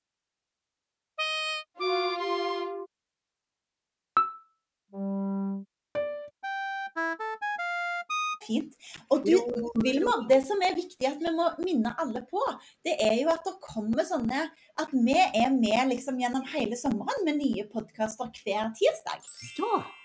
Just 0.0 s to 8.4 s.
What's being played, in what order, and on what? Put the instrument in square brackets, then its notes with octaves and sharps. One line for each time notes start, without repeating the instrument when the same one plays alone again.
[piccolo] D#5
[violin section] F4 [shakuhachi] F#4 [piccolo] D6
[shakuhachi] G4 [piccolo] C6
[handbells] E6
[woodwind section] G3
[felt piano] D5
[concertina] G5
E4
A4
G#5
F5
D#6